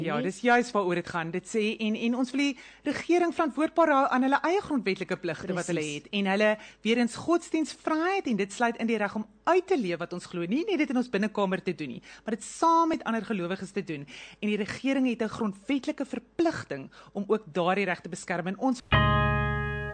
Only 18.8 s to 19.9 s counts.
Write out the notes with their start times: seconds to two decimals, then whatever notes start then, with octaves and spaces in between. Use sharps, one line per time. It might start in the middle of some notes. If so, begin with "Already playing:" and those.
18.92 C#2 A2 G#4 D#5 C6